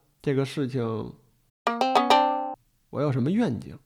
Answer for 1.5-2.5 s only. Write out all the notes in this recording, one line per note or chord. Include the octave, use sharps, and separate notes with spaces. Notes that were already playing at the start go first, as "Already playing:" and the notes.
A#3
C4
B3 C#4
C4 D4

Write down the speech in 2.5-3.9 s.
我有什么愿景？